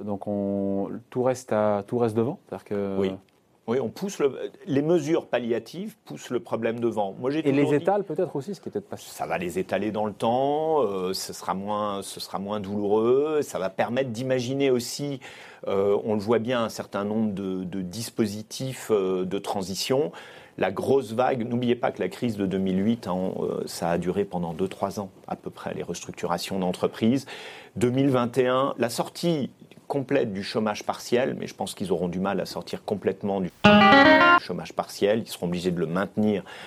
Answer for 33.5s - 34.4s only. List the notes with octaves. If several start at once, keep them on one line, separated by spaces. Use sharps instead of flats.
G#3
G4
C#4
D#4
F4